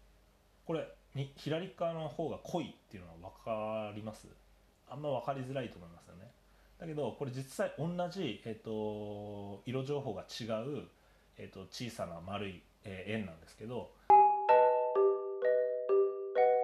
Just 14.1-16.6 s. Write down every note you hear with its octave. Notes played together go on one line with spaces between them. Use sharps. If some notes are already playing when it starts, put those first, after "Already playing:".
Already playing: G4 G#5
B4 D#5 A5
G4
B4 D#5
G4
B4 D#5 F#5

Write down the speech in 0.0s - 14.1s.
これに左側の方が濃いっていうのは分かります？あんま分かりづらいと思いますよね。だけどこれ実際同じ、えーと色情報が違うえーと、小さな丸い、え、円なんですけど、